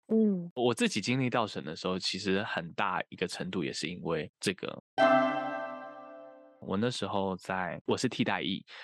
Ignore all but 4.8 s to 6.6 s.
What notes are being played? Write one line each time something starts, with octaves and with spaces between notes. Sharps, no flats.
C4 D4 E5 G5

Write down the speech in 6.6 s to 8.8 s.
我那时候在，我是替代役，